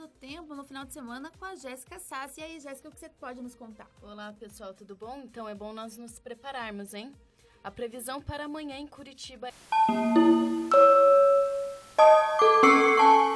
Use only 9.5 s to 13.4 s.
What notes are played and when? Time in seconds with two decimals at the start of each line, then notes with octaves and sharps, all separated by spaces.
9.72 A5
9.89 A#3
10.16 E4
10.72 C#5 E6
11.98 D#5 A5 D#6
12.39 A4 D6
12.63 C#4 A4 C#6 E6 C7 C#7
12.97 G#5 A5 C#6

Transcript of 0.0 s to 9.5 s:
do tempo no final de semana com a Jéssica Sassi. E aí, Jéssica, o que você pode nos contar? Olá, pessoal, tudo bom? Então é bom nós nos prepararmos, hein? A previsão para amanhã em Curitiba